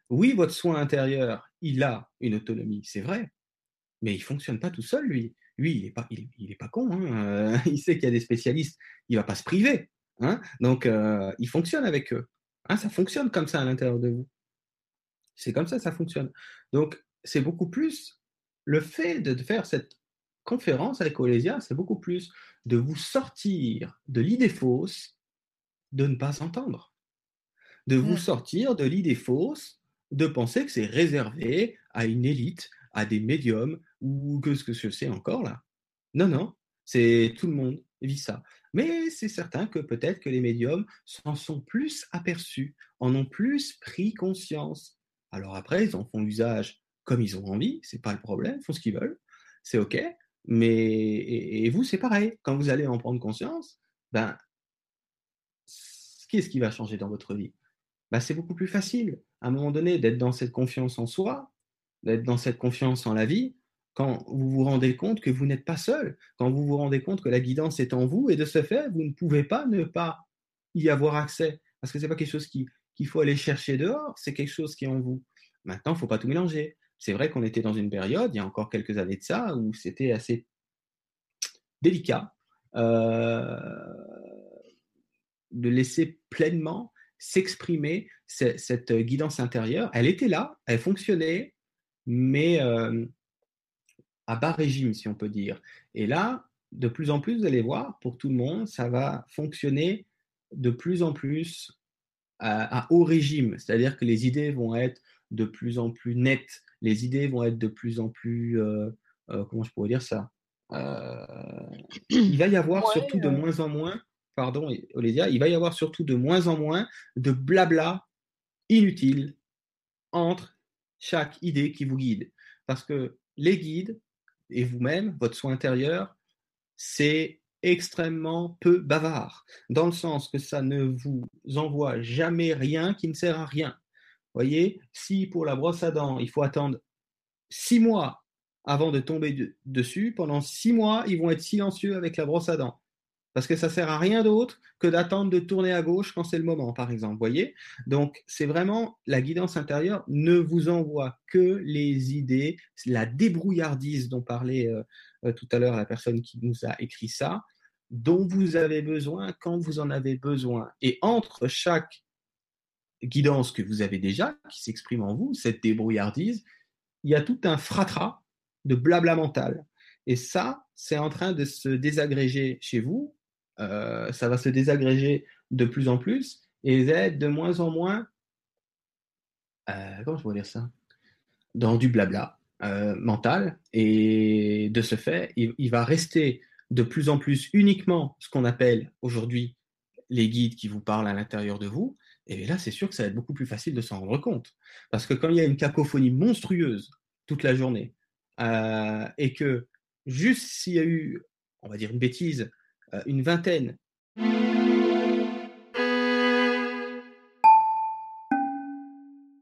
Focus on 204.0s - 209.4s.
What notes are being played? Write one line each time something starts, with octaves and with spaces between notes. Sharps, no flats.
A3 B3 F4
B3 G#4
A5
C#4